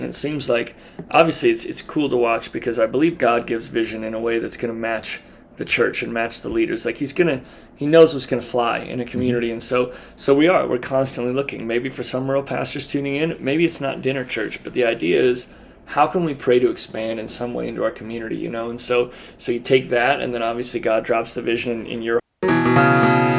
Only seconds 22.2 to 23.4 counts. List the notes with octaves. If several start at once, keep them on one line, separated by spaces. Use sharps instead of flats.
F#3
B2 E3
B2
C#3
B2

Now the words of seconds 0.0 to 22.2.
It seems like obviously it's it's cool to watch because I believe God gives vision in a way that's going to match the church and match the leaders. Like He's gonna He knows what's to fly in a community, and so so we are. We're constantly looking. Maybe for some rural pastors tuning in, maybe it's not dinner church, but the idea is how can we pray to expand in some way into our community you know and so so you take that and then obviously god drops the vision in, in your